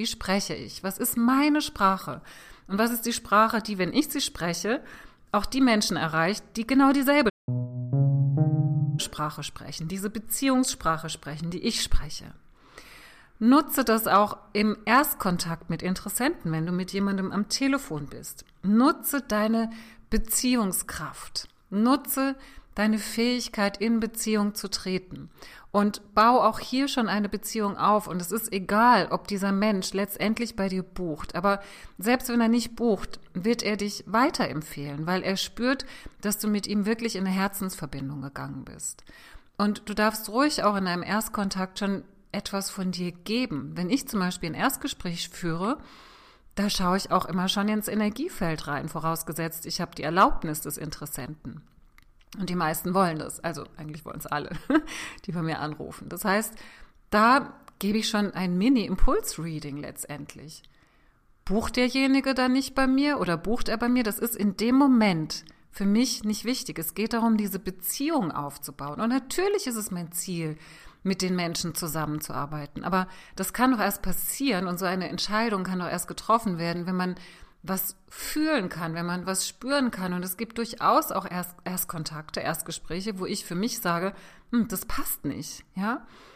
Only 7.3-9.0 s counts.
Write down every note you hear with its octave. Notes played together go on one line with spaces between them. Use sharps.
B2
C#3
D#3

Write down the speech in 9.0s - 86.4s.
Sprache sprechen, diese Beziehungssprache sprechen, die ich spreche. Nutze das auch im Erstkontakt mit Interessenten, wenn du mit jemandem am Telefon bist. Nutze deine Beziehungskraft. Nutze deine Fähigkeit, in Beziehung zu treten. Und bau auch hier schon eine Beziehung auf. Und es ist egal, ob dieser Mensch letztendlich bei dir bucht. Aber selbst wenn er nicht bucht, wird er dich weiterempfehlen, weil er spürt, dass du mit ihm wirklich in eine Herzensverbindung gegangen bist. Und du darfst ruhig auch in einem Erstkontakt schon etwas von dir geben. Wenn ich zum Beispiel ein Erstgespräch führe, da schaue ich auch immer schon ins Energiefeld rein, vorausgesetzt, ich habe die Erlaubnis des Interessenten. Und die meisten wollen das. Also eigentlich wollen es alle, die bei mir anrufen. Das heißt, da gebe ich schon ein Mini-Impuls-Reading letztendlich. Bucht derjenige dann nicht bei mir oder bucht er bei mir? Das ist in dem Moment für mich nicht wichtig. Es geht darum, diese Beziehung aufzubauen. Und natürlich ist es mein Ziel, mit den Menschen zusammenzuarbeiten. Aber das kann doch erst passieren und so eine Entscheidung kann doch erst getroffen werden, wenn man was fühlen kann, wenn man was spüren kann. Und es gibt durchaus auch Erst Erstkontakte, Erstgespräche, wo ich für mich sage, hm, das passt nicht, ja.